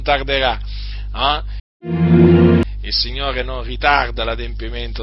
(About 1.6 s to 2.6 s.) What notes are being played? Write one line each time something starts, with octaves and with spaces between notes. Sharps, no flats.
F2 E3 A#3 F4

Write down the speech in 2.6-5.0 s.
Il Signore non ritarda l'adempimento